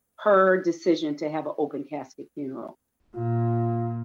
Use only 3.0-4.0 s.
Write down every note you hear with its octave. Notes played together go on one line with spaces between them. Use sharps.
A#2 F4